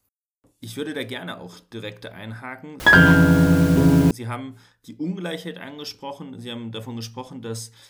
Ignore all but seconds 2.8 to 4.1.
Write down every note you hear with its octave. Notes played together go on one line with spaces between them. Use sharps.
G#6
F2 C#3 E3 F6 G6
F2 C#3 E3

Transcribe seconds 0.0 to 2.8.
Ich würde da gerne auch direkt einhaken.